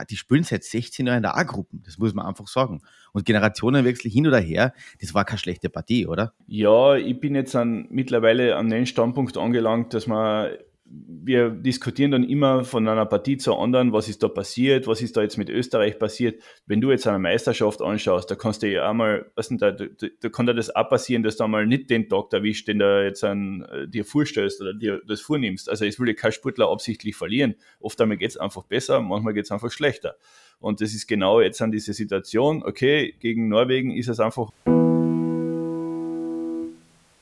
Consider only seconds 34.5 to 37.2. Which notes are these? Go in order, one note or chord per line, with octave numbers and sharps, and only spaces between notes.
E3 B3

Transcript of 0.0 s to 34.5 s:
die spielen seit 16 Jahren in der A-Gruppen, das muss man einfach sagen. Und Generationenwechsel hin oder her, das war keine schlechte Partie, oder? Ja, ich bin jetzt an, mittlerweile an den Standpunkt angelangt, dass man wir diskutieren dann immer von einer Partie zur anderen, was ist da passiert, was ist da jetzt mit Österreich passiert. Wenn du jetzt eine Meisterschaft anschaust, da kannst du ja einmal, was denn da, da, da kann dir das auch passieren, dass du einmal nicht den Tag erwischt, den du jetzt an äh, dir vorstellst oder dir das vornimmst. Also es will ja kein Sportler absichtlich verlieren. Oft einmal geht es einfach besser, manchmal geht es einfach schlechter. Und das ist genau jetzt an diese Situation. Okay, gegen Norwegen ist es einfach